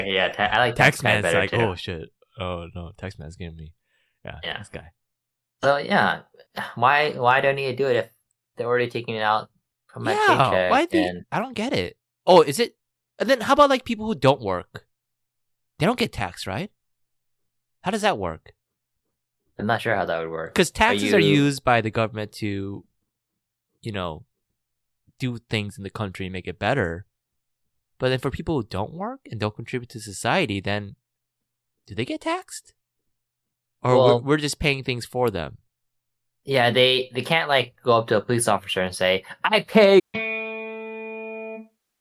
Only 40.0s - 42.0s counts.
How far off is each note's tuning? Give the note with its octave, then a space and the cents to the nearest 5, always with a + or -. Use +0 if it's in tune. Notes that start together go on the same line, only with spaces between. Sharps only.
A3 +10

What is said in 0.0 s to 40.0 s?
Yeah, yeah. Ta- I like Tax tax, guy better like, too. oh shit. Oh no, tax man's getting me. Yeah, Yeah. tax guy. So yeah, why why do I need to do it if they're already taking it out from my yeah, paycheck? why do and I don't get it. Oh, is it? And then how about like people who don't work? They don't get taxed, right? How does that work? I'm not sure how that would work. Because taxes are, you- used by the government to, you know, do things in the country and make it better. But then for people who don't work and don't contribute to society, then do they get taxed? Or Well- we're, we're just paying things for them? Yeah, they they can't like go up to a police officer and say, "I pay